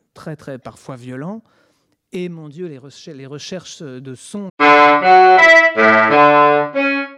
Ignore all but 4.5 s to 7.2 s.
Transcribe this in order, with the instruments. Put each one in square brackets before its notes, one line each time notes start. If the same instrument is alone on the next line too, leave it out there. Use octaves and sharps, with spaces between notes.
[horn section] D3
F#3
E4
A2
D3
C#4